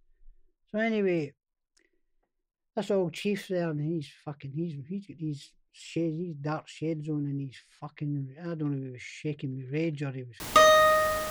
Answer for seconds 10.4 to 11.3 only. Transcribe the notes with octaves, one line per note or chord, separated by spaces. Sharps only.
D#5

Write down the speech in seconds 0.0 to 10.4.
So anyway, this old chief there, and he's fucking he's he's got these shades, dark shades on, and he's fucking, I don't know if he was shaking with rage or he was